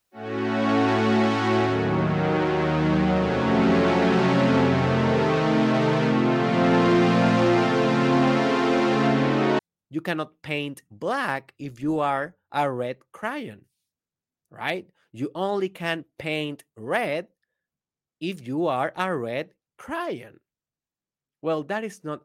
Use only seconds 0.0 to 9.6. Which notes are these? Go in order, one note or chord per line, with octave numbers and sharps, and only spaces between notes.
A2 A3 C#4 F#4
D#2 D#3 F#3
F2 C3 F#3 A3 C#4
C3 D#3 A3
A#2 F3 A3 C4 F4
C#3 A3 C4 F4
C#3 A3 D#4 F#4